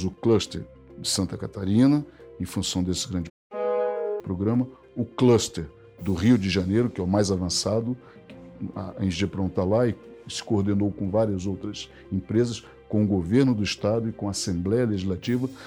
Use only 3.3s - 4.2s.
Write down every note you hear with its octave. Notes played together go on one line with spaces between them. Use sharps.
G#3 B4
A#4
G#4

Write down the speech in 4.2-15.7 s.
programa, o cluster do Rio de Janeiro, que é o mais avançado, a Ingepron está lá e se coordenou com várias outras empresas, com o governo do estado e com a Assembleia Legislativa,